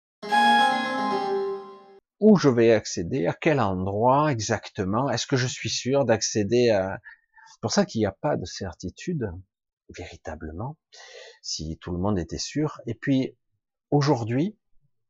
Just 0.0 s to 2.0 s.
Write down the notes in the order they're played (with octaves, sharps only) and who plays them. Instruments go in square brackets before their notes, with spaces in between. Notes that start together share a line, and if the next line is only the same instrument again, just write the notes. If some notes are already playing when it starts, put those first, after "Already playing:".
[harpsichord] G#3
[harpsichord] A#3 [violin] G#5
[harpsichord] A#3
C4
D4
C4
G#3
G3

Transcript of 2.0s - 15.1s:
où je vais accéder À quel endroit exactement Est-ce que je suis sûr d'accéder à C'est pour ça qu'il n'y a pas de certitude véritablement. Si tout le monde était sûr. Et puis aujourd'hui,